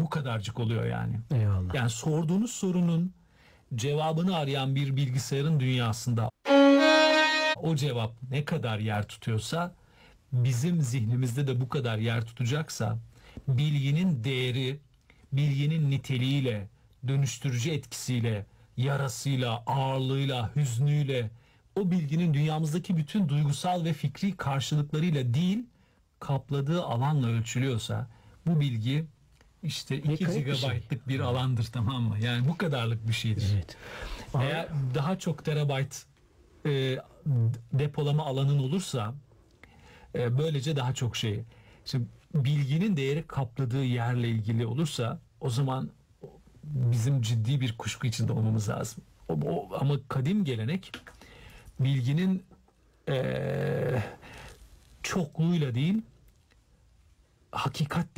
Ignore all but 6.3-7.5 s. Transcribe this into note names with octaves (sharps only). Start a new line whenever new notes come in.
C#4
D#4
D#4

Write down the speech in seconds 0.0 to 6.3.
bu kadarcık oluyor yani. Eyvallah. Yani sorduğunuz sorunun cevabını arayan bir bilgisayarın dünyasında